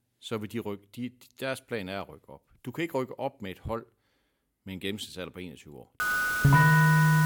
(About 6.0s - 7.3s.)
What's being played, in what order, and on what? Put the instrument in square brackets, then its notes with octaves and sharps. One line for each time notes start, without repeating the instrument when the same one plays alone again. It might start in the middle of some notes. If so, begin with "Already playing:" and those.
Already playing: [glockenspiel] D#6 F#6
[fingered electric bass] C#3
[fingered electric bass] D#3 [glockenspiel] B5 F#6 A#6